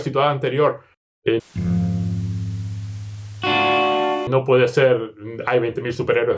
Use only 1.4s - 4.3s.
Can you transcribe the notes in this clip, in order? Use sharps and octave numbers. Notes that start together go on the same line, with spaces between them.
G#1 F2
D4 F4 F#4